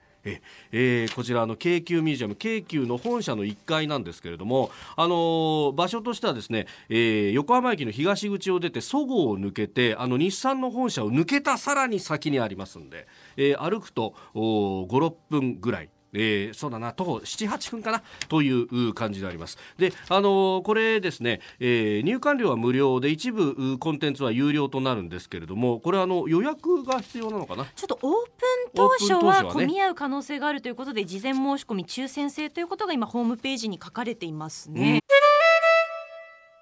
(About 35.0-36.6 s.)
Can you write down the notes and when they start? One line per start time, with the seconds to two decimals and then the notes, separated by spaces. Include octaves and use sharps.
35.10 C#5
35.21 D5
35.40 E5
35.62 E5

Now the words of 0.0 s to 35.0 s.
え えー、こちらの京急ミュージアム京急の本社の1階なんですけれども、あのー、場所としてはですね、えー、横浜駅の東口を出てそごうを抜けてあの日産の本社を抜けたさらに先にありますんで、えー、歩くと56分ぐらい。えー、そうだな、徒歩7、8分かなという感じであります。で、あのー、これですね、えー、入館料は無料で一部コンテンツは有料となるんですけれども、これあの予約が必要なのかな？ちょっとオープン当初は混み合う可能性があるということで、事前申し込み抽選制ということが今ホームページに書かれていますね。